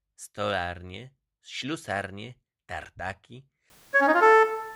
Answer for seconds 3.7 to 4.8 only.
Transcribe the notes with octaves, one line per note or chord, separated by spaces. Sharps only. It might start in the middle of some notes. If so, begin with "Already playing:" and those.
C#5
C#4
D#4
F4
A4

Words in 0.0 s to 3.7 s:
stolarnie, ślusarnie, tartaki,